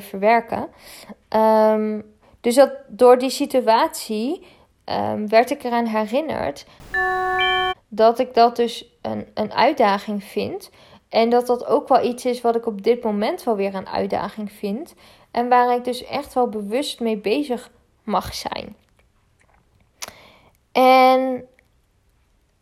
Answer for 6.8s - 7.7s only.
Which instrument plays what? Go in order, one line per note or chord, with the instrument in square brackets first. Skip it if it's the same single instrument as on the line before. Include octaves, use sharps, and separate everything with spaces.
[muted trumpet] F#4 [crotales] A6
[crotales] D7 G7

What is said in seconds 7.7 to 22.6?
dat ik dat dus een, een uitdaging vind. En dat dat ook wel iets is wat ik op dit moment wel weer een uitdaging vind. En waar ik dus echt wel bewust mee bezig mag zijn. En